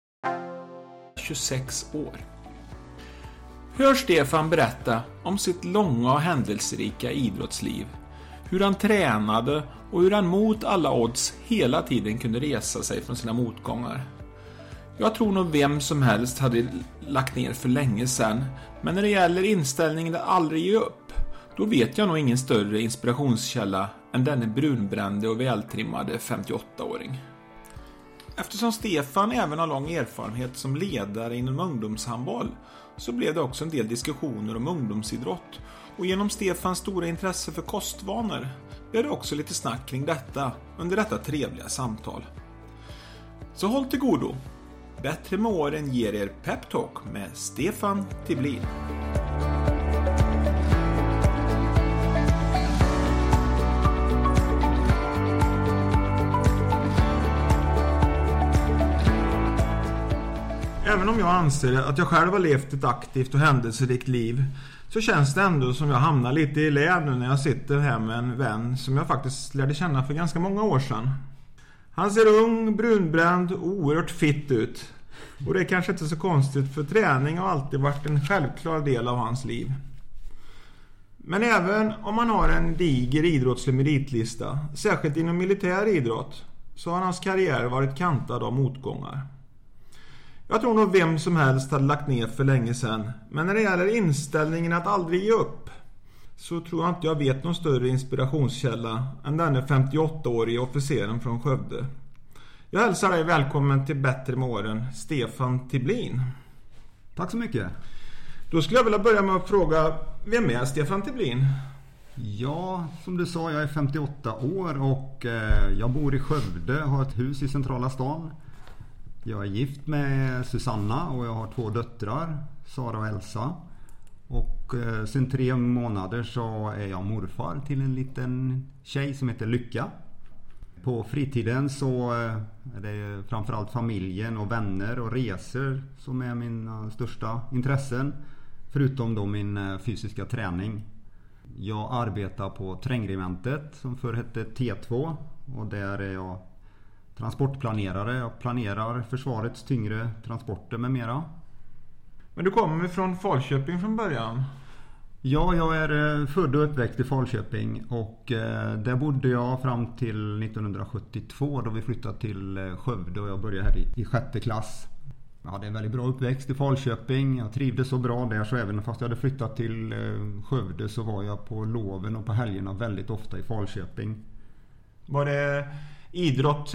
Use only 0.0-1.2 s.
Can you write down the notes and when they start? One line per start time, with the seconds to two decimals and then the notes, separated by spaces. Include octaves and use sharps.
0.24 C3 F3 C4 F4